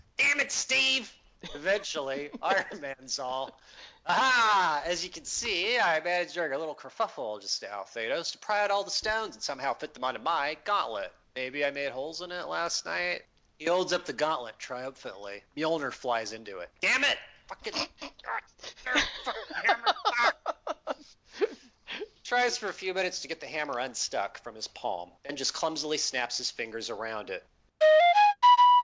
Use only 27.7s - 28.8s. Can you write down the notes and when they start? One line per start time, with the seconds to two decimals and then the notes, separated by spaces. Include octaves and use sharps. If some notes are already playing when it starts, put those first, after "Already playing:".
27.81 D#5
28.00 F5
28.14 G#5
28.43 B5
28.58 B5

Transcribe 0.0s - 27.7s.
Damn it, Steve! Eventually, Iron Man's all, Aha! As you can see, I managed during a little kerfuffle just now, Thanos, to pry out all the stones and somehow fit them onto my gauntlet. Maybe I made holes in it last night? He holds up the gauntlet triumphantly. Mjolnir flies into it. Damn it! Fucking. hammer. Tries for a few minutes to get the hammer unstuck from his palm, then just clumsily snaps his fingers around it.